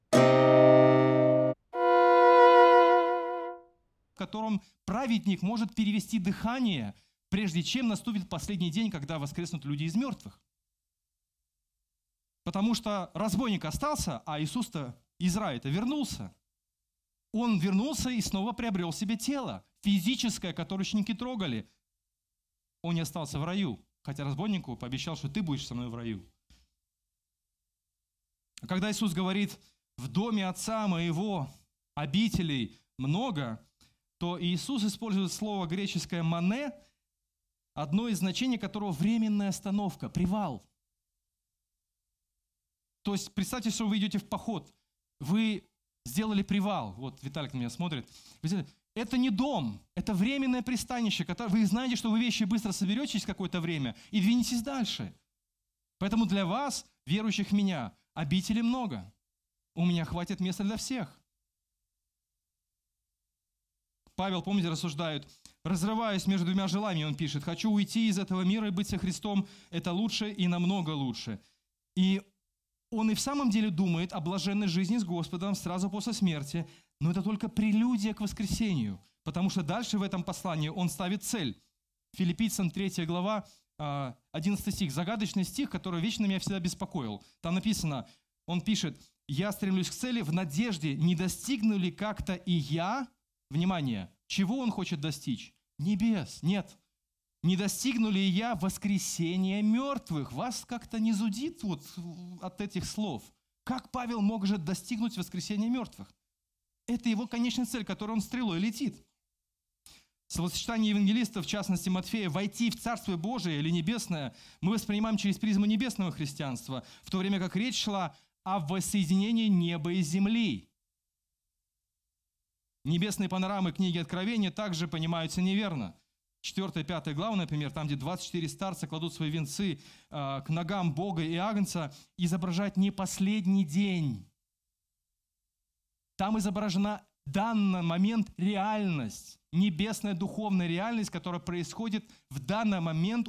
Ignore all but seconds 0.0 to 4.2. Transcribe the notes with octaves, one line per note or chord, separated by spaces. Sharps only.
C3 C4 D#4 D#5
F4 B4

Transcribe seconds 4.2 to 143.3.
котором праведник может перевести дыхание, прежде чем наступит последний день, когда воскреснут люди из мертвых. Потому что разбойник остался, а Иисус-то из рая-то вернулся. Он вернулся и снова приобрел себе тело, физическое, которое ученики трогали– он не остался в раю, хотя разбойнику пообещал, что ты будешь со мной в раю. А когда Иисус говорит, в доме Отца моего обителей много, то Иисус использует слово греческое «мане», одно из значений которого временная остановка, привал. То есть представьте, что вы идете в поход, вы сделали привал. Вот Виталик на меня смотрит. Это не дом, это временное пристанище. Вы знаете, что вы вещи быстро соберете через какое-то время и двинетесь дальше. Поэтому для вас, верующих в меня, обители много. У меня хватит места для всех. Павел, помните, рассуждает, разрываясь между двумя желаниями, он пишет, хочу уйти из этого мира и быть со Христом, это лучше и намного лучше. И он и в самом деле думает о блаженной жизни с Господом сразу после смерти, но это только прелюдия к воскресению, потому что дальше в этом послании он ставит цель. Филиппийцам 3 глава, 11 а, стих, загадочный стих, который вечно меня всегда беспокоил. Там написано, он пишет, «Я стремлюсь к цели в надежде, не достигну ли как-то и я...» Внимание, чего он хочет достичь? Небес, нет. Не достигну ли я воскресения мертвых? Вас как-то не зудит вот от этих слов. Как Павел мог же достигнуть воскресения мертвых? Это его конечная цель, которой он стрелой летит. Словосочетание евангелистов, в частности Матфея, «войти в Царствие Божие» или «небесное» мы воспринимаем через призму небесного христианства, в то время как речь шла о воссоединении неба и земли. Небесные панорамы книги Откровения также понимаются неверно– 4 5 глава, например, там, где 24 старца кладут свои венцы э, к ногам Бога и Агнца, изображает не последний день. Там изображена данный момент реальность, небесная духовная реальность, которая происходит в данный момент